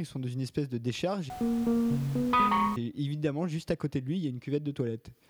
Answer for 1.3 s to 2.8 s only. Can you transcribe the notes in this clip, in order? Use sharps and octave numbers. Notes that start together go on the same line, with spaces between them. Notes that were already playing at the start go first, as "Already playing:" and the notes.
Already playing: F#5
A#3
A#3
C#3
B3
B5 D#6
G#3
A#5 C#6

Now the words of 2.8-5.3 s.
Et évidemment, juste à côté de lui, il y a une cuvette de toilette